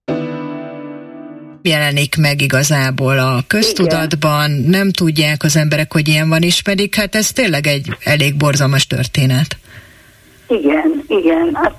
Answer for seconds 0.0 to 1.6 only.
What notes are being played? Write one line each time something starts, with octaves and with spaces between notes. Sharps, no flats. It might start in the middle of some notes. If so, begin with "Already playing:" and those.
D3 D#3 B3 D4 E4